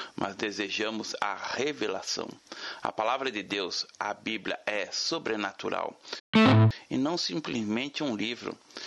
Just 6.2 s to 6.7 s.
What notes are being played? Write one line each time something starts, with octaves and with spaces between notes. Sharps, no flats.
A3
A2 C4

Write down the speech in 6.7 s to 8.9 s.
e não simplesmente um livro.